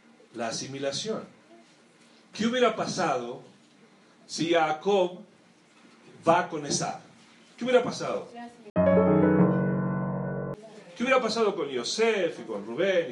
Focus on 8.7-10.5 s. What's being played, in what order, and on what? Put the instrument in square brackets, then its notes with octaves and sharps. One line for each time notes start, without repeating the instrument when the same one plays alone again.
[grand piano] F#2 D#5
C#5
F#2 A4
D#3 G#4
D#3 B4
F#1